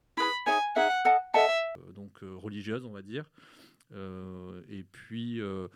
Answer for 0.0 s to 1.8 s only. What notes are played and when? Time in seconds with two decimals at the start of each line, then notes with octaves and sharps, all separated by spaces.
0.17 E4 G#4 B4 B5
0.46 D#4 G#4 C#5 E5 G#5
0.76 D#4 G#4 C#5 E5 F#5
1.05 A4 D#5 F#5 A5
1.34 A4 D#5 E5 F#5 A5